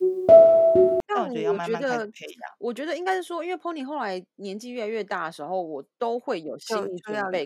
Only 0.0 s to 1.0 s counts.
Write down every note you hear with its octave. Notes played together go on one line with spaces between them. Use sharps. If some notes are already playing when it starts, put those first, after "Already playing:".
Already playing: F#4
E5
F#4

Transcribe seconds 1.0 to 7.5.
但我觉得要慢慢培养。我觉得应该是说，因为 Pony 后来年纪越来越大的时候，我都会有心理准备。